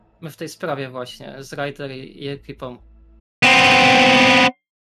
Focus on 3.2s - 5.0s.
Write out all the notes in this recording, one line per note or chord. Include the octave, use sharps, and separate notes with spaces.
B3 C4